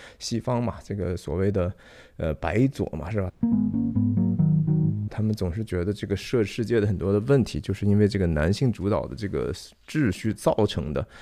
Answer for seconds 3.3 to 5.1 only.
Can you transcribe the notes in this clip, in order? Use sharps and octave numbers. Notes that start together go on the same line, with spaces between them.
A#3
G#1 G#3 B3
A#3 C#4
G#2 G#3 B3
F#3 A#3
G#1 D#3 F#3
D#3 F#3
G#2